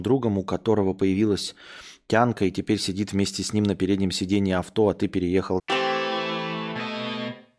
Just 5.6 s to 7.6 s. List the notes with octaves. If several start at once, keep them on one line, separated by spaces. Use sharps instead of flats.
E3 A3 C4 G4
B2 D#5